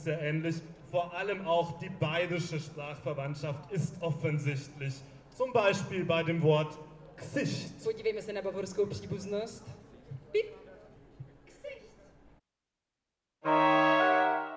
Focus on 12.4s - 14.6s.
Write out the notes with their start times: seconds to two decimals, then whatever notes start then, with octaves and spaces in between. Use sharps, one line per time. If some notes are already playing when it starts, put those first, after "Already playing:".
13.45 D#3 D#4 C#5 E5 A#5 C6
13.99 G4 A#4 F#5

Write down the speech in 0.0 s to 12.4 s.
sehr ähnlich, vor allem auch die bayerische Sprachverwandtschaft ist offensichtlich. Zum Beispiel bei dem Wort Gesicht. Podívejme se na bavorskou příbuznost. Pip. Gesicht.